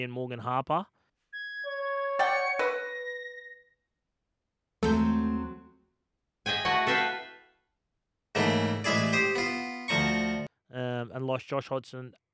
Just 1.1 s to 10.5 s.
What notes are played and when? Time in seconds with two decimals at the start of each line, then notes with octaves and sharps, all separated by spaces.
1.33 G#6
1.67 C#5
2.19 D5 F#5 G5 C#7
2.59 B4 A#6
4.83 D#2 F#3 G#3 A3 C4 A4 G6
6.46 G#4 D#5 E5 G5 G#5
6.65 A3 E4 F#4 D#5 F#5
6.87 A4 B4 E5 F5 G5
8.35 G#2 C#3 E3 A3 A#3
8.84 A1 G#3 E4 G#4 D5
9.13 G4 C5 D#6
9.36 B3 F4
9.88 D2 F3 A#5 C#6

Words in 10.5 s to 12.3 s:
um, and lost Josh Hodgson,